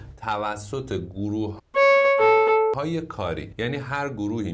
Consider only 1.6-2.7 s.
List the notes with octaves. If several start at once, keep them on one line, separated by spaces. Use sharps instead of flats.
C#5
A4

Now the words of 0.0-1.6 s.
توسط گروه